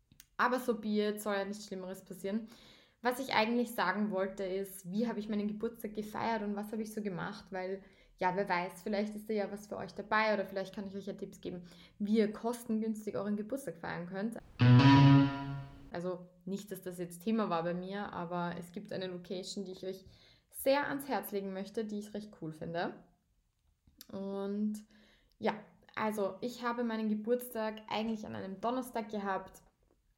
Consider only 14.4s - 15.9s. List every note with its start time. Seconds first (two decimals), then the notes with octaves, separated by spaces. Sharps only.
14.61 B2
14.79 C#3
14.97 C#3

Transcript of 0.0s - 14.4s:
Aber so be soll ja nichts Schlimmeres passieren. Was ich eigentlich sagen wollte ist, wie habe ich meinen Geburtstag gefeiert und was habe ich so gemacht, weil ja, wer weiß, vielleicht ist da ja was für euch dabei oder vielleicht kann ich euch ja Tipps geben, wie ihr kostengünstig euren Geburtstag feiern könnt.